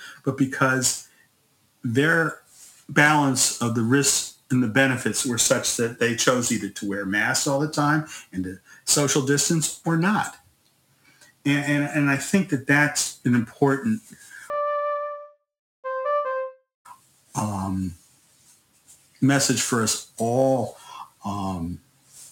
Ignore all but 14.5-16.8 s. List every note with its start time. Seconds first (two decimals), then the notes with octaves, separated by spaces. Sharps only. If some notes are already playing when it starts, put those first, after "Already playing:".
Already playing: D5
15.85 C5
16.05 D5
16.25 C5